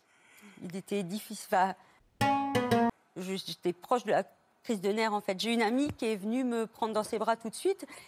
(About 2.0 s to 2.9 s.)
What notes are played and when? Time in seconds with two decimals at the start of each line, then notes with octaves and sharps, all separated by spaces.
2.21 C#4
2.55 B3
2.71 A#3